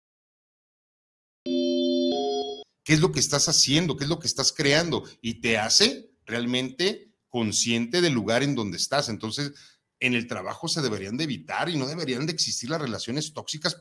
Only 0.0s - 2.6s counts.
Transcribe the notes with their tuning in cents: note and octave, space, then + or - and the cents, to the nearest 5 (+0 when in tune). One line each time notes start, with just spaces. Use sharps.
C4 -15 F4 +0 D5 -5
G#4 +0 F5 +35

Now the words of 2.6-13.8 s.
qué es lo que estás haciendo, qué es lo que estás creando y te hace realmente consciente del lugar en donde estás. Entonces, en el trabajo se deberían de evitar y no deberían de existir las relaciones tóxicas,